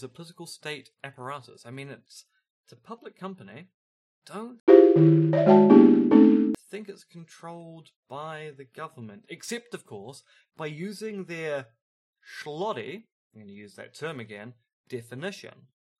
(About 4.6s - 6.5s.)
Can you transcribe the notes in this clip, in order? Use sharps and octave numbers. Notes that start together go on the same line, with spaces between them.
E4 F4 G4 G#4 C5 F5
D#3 E4
C#5 D5 E5
G#3 F#4 C#5 E5 G5 A5
A#3 B3 D4 E4 G4 G#4
A3 C4 C#4 D#4 A4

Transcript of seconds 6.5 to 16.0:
think it's controlled by the government, except, of course, by using their schlotty, I'm going to use that term again, definition.